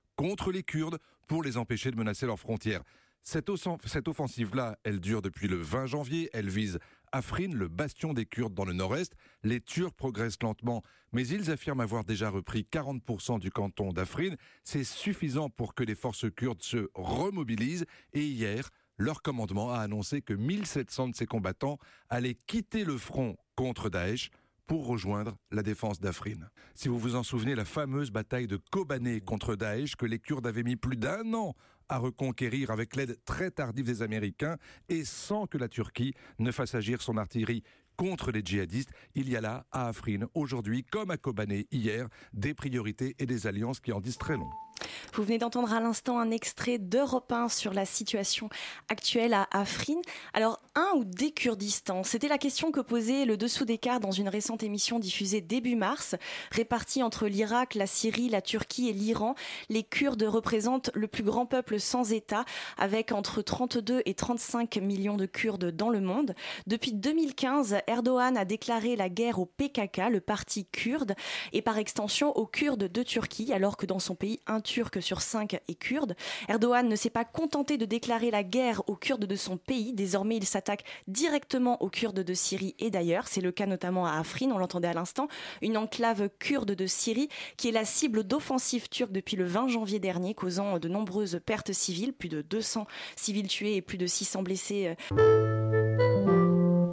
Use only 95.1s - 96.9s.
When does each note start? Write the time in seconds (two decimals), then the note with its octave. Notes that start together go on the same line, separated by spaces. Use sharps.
95.11 G2
95.16 A2 A4
95.72 A4
95.99 B4
96.16 G3
96.27 F3 G4